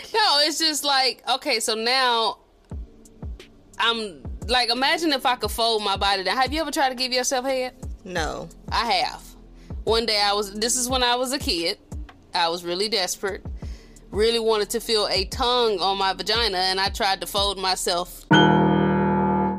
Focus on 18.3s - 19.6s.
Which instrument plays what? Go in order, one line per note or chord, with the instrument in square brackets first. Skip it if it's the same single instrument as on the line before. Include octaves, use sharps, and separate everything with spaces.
[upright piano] D#1 D#2 F#6 G7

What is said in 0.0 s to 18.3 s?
No, it's just like okay, so now I'm like imagine if I could fold my body down. Have you ever tried to give yourself head? No. I have. One day I was this is when I was a kid. I was really desperate. Really wanted to feel a tongue on my vagina and I tried to fold myself